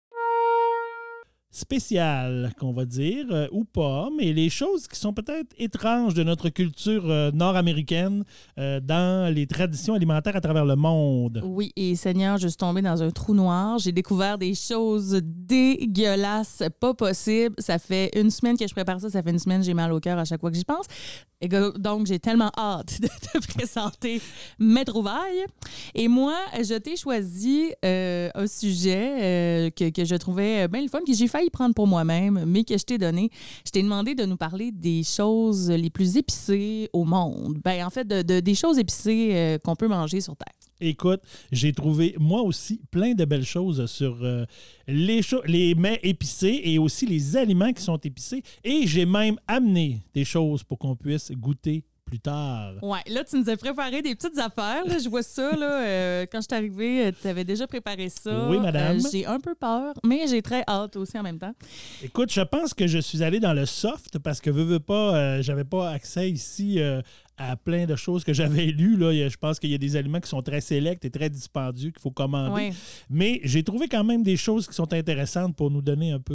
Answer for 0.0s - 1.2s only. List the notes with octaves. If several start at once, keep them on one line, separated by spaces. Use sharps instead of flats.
A#4